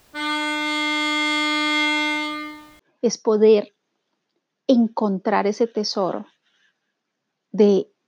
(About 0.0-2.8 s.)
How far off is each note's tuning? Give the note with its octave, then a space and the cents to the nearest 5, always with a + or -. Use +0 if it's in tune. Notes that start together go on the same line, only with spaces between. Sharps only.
D4 +45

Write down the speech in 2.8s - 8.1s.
es poder encontrar ese tesoro de